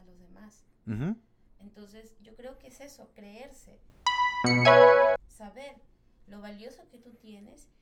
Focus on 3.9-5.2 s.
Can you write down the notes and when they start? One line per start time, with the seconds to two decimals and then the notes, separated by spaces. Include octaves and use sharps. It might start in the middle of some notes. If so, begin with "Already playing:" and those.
4.06 B5
4.44 B2 C#7
4.65 B4 C#5 E5 G#5